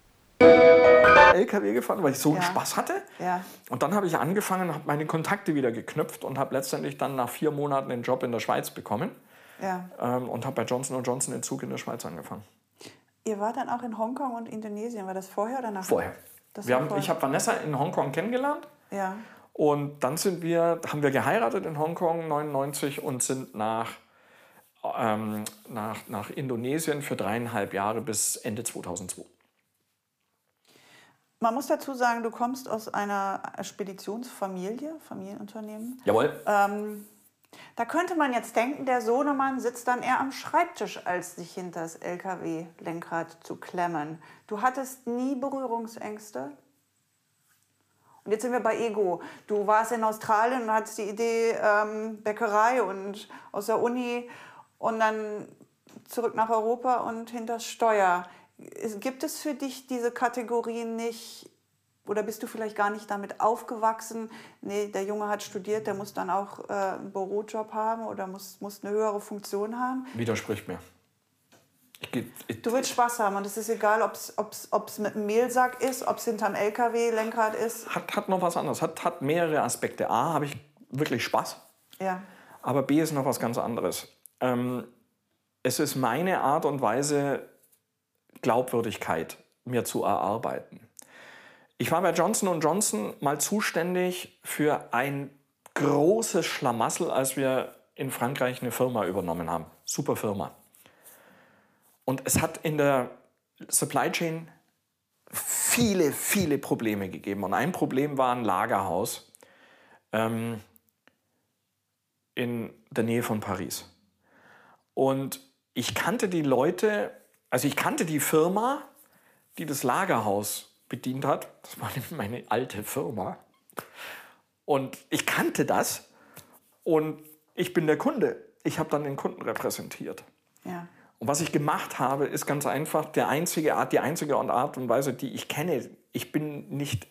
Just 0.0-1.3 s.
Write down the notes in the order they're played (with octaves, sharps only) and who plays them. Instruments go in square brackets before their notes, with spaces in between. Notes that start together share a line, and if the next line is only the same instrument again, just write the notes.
[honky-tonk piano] B3 E4
[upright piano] D#5
[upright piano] D#6 [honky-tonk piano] F#6 G6 D7
[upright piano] C5 A5 A6 [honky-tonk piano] D5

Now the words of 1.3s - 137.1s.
LKW gefahren, weil ich so einen Ja. Spaß hatte. Ja. Und dann habe ich angefangen, habe meine Kontakte wieder geknüpft und habe letztendlich dann nach vier Monaten den Job in der Schweiz bekommen Ja. ähm, und habe bei Johnson Johnson den Zug in der Schweiz angefangen. Ihr wart dann auch in Hongkong und Indonesien. War das vorher oder nachher? Vorher. Haben, vorher. ich habe Vanessa in Hongkong kennengelernt. Ja. Und dann sind wir, haben wir geheiratet in Hongkong 99 und sind nach, ähm, nach, nach Indonesien für dreieinhalb Jahre bis Ende 2002. Man muss dazu sagen, du kommst aus einer Speditionsfamilie, Familienunternehmen. Jawohl. Ähm, da könnte man jetzt denken, der Sohnemann sitzt dann eher am Schreibtisch, als sich hinter das LKW-Lenkrad zu klemmen. Du hattest nie Berührungsängste. Und jetzt sind wir bei Ego. Du warst in Australien und hattest die Idee ähm, Bäckerei und aus der Uni und dann zurück nach Europa und hinters Steuer. Gibt es für dich diese Kategorien nicht? Oder bist du vielleicht gar nicht damit aufgewachsen? Nee, der Junge hat studiert, der muss dann auch äh, einen Bürojob haben oder muss, muss eine höhere Funktion haben. Widerspricht mir. Du willst Spaß haben und es ist egal, ob es mit einem Mehlsack ist, ob es hinterm LKW-Lenkrad ist. hat, hat noch was anderes, hat, hat mehrere Aspekte. A, habe ich wirklich Spaß. Ja. Aber B ist noch was ganz anderes. Ähm, es ist meine Art und Weise, Glaubwürdigkeit mir zu erarbeiten. Ich war bei Johnson Johnson mal zuständig für ein großes Schlamassel, als wir in Frankreich eine Firma übernommen haben. Super Firma. Und es hat in der Supply Chain viele, viele Probleme gegeben. Und ein Problem war ein Lagerhaus ähm, in der Nähe von Paris. Und ich kannte die Leute, also ich kannte die Firma, die das Lagerhaus bedient hat. Das war meine alte Firma. Und ich kannte das. Und ich bin der Kunde. Ich habe dann den Kunden repräsentiert. Ja. Und was ich gemacht habe, ist ganz einfach der einzige Art, die einzige Art und Weise, die ich kenne. Ich bin nicht